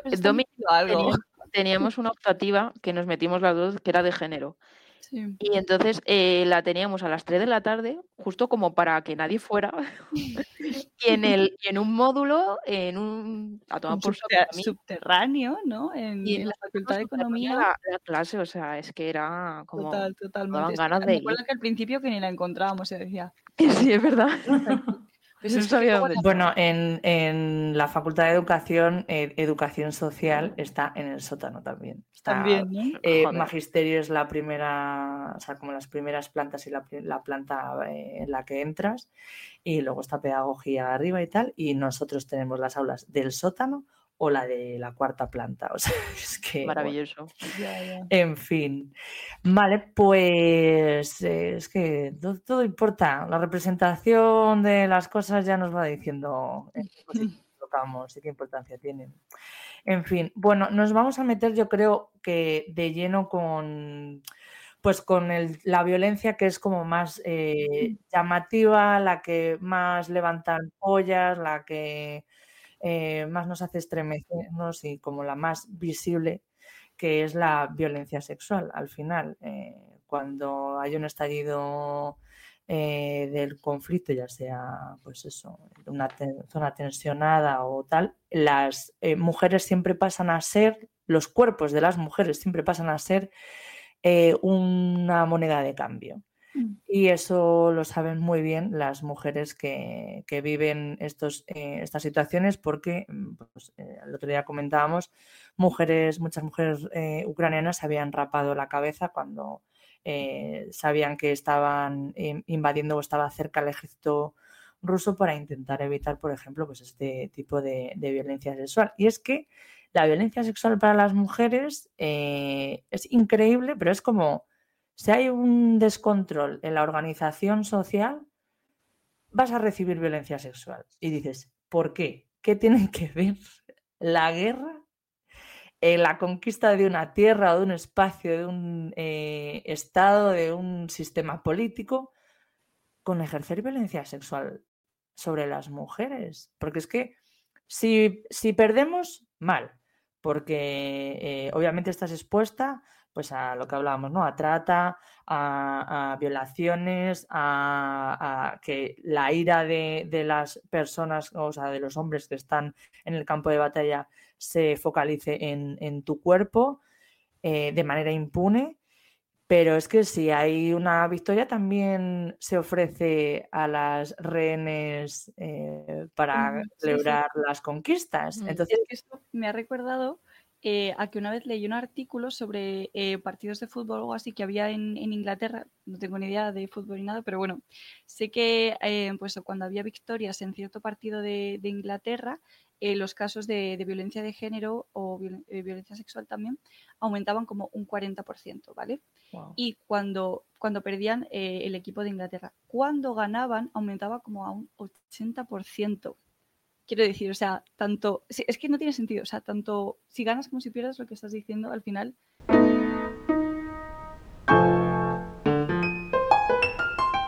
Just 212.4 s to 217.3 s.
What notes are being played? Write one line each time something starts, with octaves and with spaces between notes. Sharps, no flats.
A3 B3 D#4
D#4
F1 F3 A4 G#5 C#6 G6
D3
F3
D#7
C5
G#5
B4
E7
F6
C6
G5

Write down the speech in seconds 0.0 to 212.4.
teníamos, teníamos una optativa que nos metimos las dos, que era de género. Y entonces eh, la teníamos a las 3 de la tarde, justo como para que nadie fuera. y, en el, en un módulo, en un. A por subterráneo, ¿no? En, y en, la Facultad de Economía. La, clase, o sea, es que era como. Total, totalmente. Ganas de Me que al principio que ni la encontrábamos, se decía. Sí, es verdad. Bueno, en, la Facultad de Educación, eh, Educación Social está en el sótano también. también, eh, Magisterio es la primera, o sea, como las primeras plantas y la, planta eh, en la que entras. Y luego está Pedagogía arriba y tal. Y nosotros tenemos las aulas del sótano o la de la cuarta planta. O sea, es que. Maravilloso. En fin. Vale, pues eh, es que todo, importa. La representación de las cosas ya nos va diciendo eh, tocamos y qué importancia tienen. En fin, bueno, nos vamos a meter, yo creo que de lleno con pues con la violencia que es como más eh, llamativa, la que más levantan pollas, la que eh, más nos hace estremecernos y como la más visible, que es la violencia sexual. Al final, eh, cuando hay un estallido eh, del conflicto, ya sea pues eso, una zona tensionada o tal, las mujeres siempre pasan a ser, los cuerpos de las mujeres siempre pasan a ser una moneda de cambio. Mm. Y eso lo saben muy bien las mujeres que, viven estos, eh, estas situaciones porque mm, pues, eh, el otro día comentábamos, mujeres, muchas mujeres eh, ucranianas habían rapado la cabeza cuando sabían que estaban invadiendo o estaba cerca el ejército ruso para intentar evitar, por ejemplo, pues este tipo de violencia sexual. Y es que la violencia sexual para las mujeres es increíble, pero es como si hay un descontrol en la organización social, vas a recibir violencia sexual. Y dices, ¿por qué? ¿Qué tiene que ver la guerra, la conquista de una tierra, de un espacio, de un eh, estado, de un sistema político, con ejercer violencia sexual sobre las mujeres? Porque es que si, si perdemos, mal, porque eh, obviamente estás expuesta pues a lo que hablábamos, ¿no? A trata, a, violaciones, a, que la ira de, las personas, o sea, de los hombres que están en el campo de batalla se focalice en, tu cuerpo eh, de manera impune. Pero es que si hay una victoria, también se ofrece a las rehenes eh, para sí. celebrar las conquistas. Entonces, Es que me ha recordado eh, a que una vez leí un artículo sobre eh, partidos de fútbol o así que había en, en Inglaterra. No tengo ni idea de fútbol ni nada, pero bueno, sé que eh, pues, cuando había victorias en cierto partido de, de Inglaterra, los casos de, de violencia de género o violen- violencia sexual también aumentaban como un 40%, ¿vale? wow. y cuando, cuando perdían el equipo de Inglaterra. Cuando ganaban aumentaba como a un 80%. Quiero decir, o sea, tanto, es que no tiene sentido, o sea, tanto si ganas como si pierdes lo que estás diciendo, al final